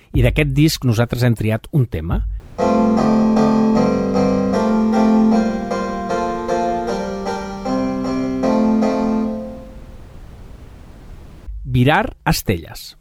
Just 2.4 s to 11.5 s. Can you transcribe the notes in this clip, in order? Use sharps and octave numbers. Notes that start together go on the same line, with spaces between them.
G2 F3 A3 C4 F4
F2 D3 A3 D#4 G4
F2 D3 A3 D#4 G4
G2 D3 G3 C4 D#4
G2 D3 G3 C4 D#4
F3 A3 C4 G4 A#4
F3 A3 C4 G4 A#4
G3 A#3 F4 C5
G3 A#3 F4 C5
F3 A#3 F4 A4 C5
F3 A#3 F4 A4 C5
G3 D4 G4 A#4
G3 D4 G4 A#4
C3 G3 C4
C3 G3 C4
F3 A3 C4 D#4
F3 A3 C4 D#4